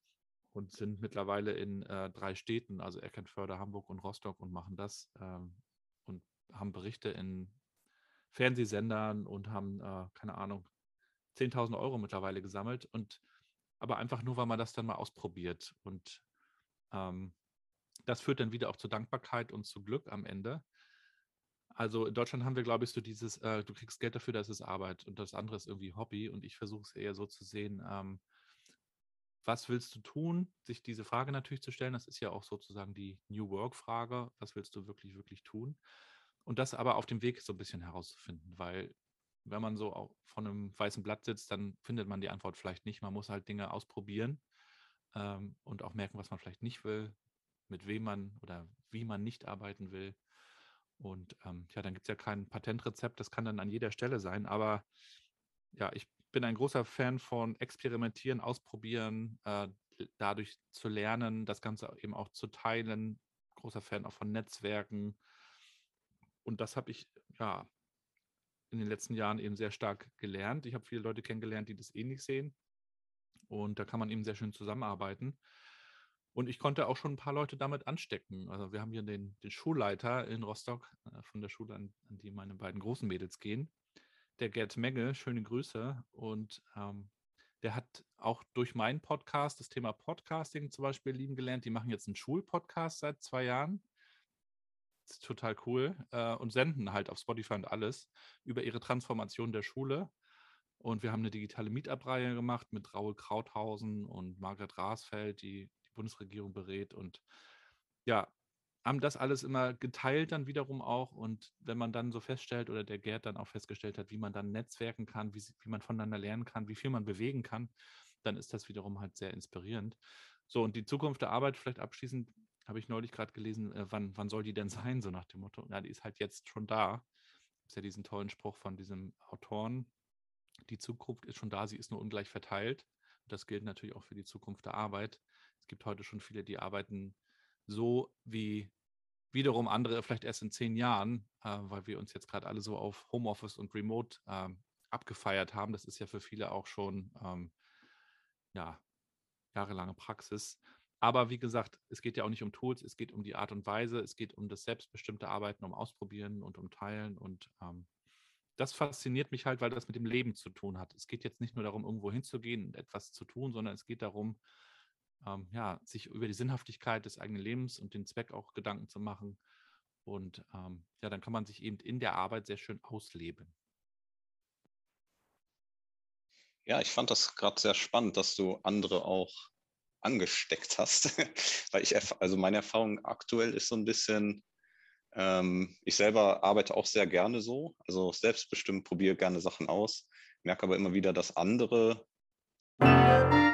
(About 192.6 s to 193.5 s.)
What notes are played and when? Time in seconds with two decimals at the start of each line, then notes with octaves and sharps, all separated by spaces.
192.82 F1 C3 A3 B3 C#4 E7
193.06 C5
193.31 D4 F5 A#5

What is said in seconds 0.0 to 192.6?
und sind mittlerweile in äh, drei Städten, also Eckernförde, Hamburg und Rostock und machen das ähm, und haben Berichte in Fernsehsendern und haben, äh, keine Ahnung, 10.000 Euro mittlerweile gesammelt und aber einfach nur, weil man das dann mal ausprobiert und ähm, das führt dann wieder auch zur Dankbarkeit und zu Glück am Ende. Also in Deutschland haben wir, glaube ich, so dieses, äh, du kriegst Geld dafür, das ist Arbeit und das andere ist irgendwie Hobby und ich versuche es eher so zu sehen, ähm, was willst du tun? Sich diese Frage natürlich zu stellen, das ist ja auch sozusagen die New Work-Frage. Was willst du wirklich, wirklich tun? Und das aber auf dem Weg so ein bisschen herauszufinden, weil wenn man so von einem weißen Blatt sitzt, dann findet man die Antwort vielleicht nicht. Man muss halt Dinge ausprobieren ähm, und auch merken, was man vielleicht nicht will, mit wem man oder wie man nicht arbeiten will. Und ähm, ja, dann gibt es ja kein Patentrezept, das kann dann an jeder Stelle sein. Aber ja, ich bin ein großer Fan von Experimentieren, Ausprobieren, äh, dadurch zu lernen, das Ganze eben auch zu teilen. Großer Fan auch von Netzwerken. Und das habe ich ja in den letzten Jahren eben sehr stark gelernt. Ich habe viele Leute kennengelernt, die das ähnlich sehen. Und da kann man eben sehr schön zusammenarbeiten. Und ich konnte auch schon ein paar Leute damit anstecken. Also wir haben hier den, den Schulleiter in Rostock äh, von der Schule, an, an die meine beiden großen Mädels gehen der Gerd Menge, schöne Grüße. Und ähm, der hat auch durch meinen Podcast das Thema Podcasting zum Beispiel lieben gelernt. Die machen jetzt einen Schulpodcast seit zwei Jahren. Ist total cool. Äh, und senden halt auf Spotify und alles über ihre Transformation der Schule. Und wir haben eine digitale Meetup-Reihe gemacht mit Raul Krauthausen und Margret Rasfeld, die Bundesregierung berät. Und ja, haben das alles immer geteilt dann wiederum auch. Und wenn man dann so feststellt oder der Gerd dann auch festgestellt hat, wie man dann netzwerken kann, wie, wie man voneinander lernen kann, wie viel man bewegen kann, dann ist das wiederum halt sehr inspirierend. So, und die Zukunft der Arbeit, vielleicht abschließend, habe ich neulich gerade gelesen, äh, wann, wann soll die denn sein, so nach dem Motto, ja, die ist halt jetzt schon da. Ist ja diesen tollen Spruch von diesem Autoren, die Zukunft ist schon da, sie ist nur ungleich verteilt. Das gilt natürlich auch für die Zukunft der Arbeit. Es gibt heute schon viele, die arbeiten so, wie wiederum andere vielleicht erst in zehn Jahren, äh, weil wir uns jetzt gerade alle so auf Homeoffice und Remote äh, abgefeiert haben. Das ist ja für viele auch schon ähm, ja, jahrelange Praxis. Aber wie gesagt, es geht ja auch nicht um Tools, es geht um die Art und Weise, es geht um das selbstbestimmte Arbeiten, um Ausprobieren und um Teilen. Und ähm, das fasziniert mich halt, weil das mit dem Leben zu tun hat. Es geht jetzt nicht nur darum, irgendwo hinzugehen und etwas zu tun, sondern es geht darum, ähm, ja, sich über die Sinnhaftigkeit des eigenen Lebens und den Zweck auch Gedanken zu machen. Und ähm, ja, dann kann man sich eben in der Arbeit sehr schön ausleben. Ja, ich fand das gerade sehr spannend, dass du andere auch angesteckt hast, weil ich, also meine Erfahrung aktuell ist so ein bisschen, ähm, ich selber arbeite auch sehr gerne so, also selbstbestimmt probiere gerne Sachen aus, merke aber immer wieder, dass andere,